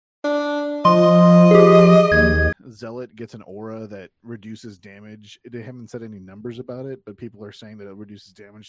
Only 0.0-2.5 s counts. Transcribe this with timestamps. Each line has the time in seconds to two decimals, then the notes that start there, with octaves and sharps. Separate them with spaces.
0.24 D4
0.85 F3 D#5 C6
1.51 G4 G#4
2.12 D#2 G#6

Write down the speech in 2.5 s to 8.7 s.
zealot gets an aura that reduces damage. They haven't said any numbers about it, but people are saying that it reduces damage